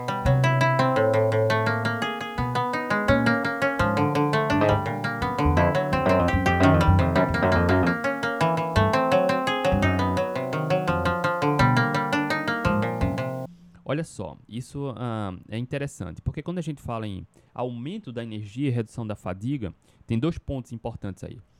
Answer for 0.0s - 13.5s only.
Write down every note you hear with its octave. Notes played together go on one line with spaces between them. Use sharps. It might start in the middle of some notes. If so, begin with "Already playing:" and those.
Already playing: B2
G3
C3 F#3
E4
E4
C4
A2
A2
A2
A3
A#3
A#3
G#4
G#4
B2 B3
B3
D#4
G#3
A#2 C#4
A#3
A#3
C#4
G#2 F3
D3
D3
A3
G2 D4
G#2
G2 G3
A#2
A#3
F#2 B3
D3
E2
F2 E4
F#3
F2 C4
F#2 C4
F2
F#2 G4
F2 G4
F#2 D#3
F2
G3
F#2
F2 C3
F#2 G3
F2
A#3
F#2
F2 A#3
F#2 A#3
F2
A#3
C#4
A#3
E3
E3
G2 A3
C4
F#3
C4
G#4
F#3
G2
F#2 D#4
B3
F#3
C3
D#3
F#3
F2 F3
F3
F3
D3
B2 G3
A#3
G3
D4
D#4
A#3
G#2 F3
A#2
F#2 C3
C3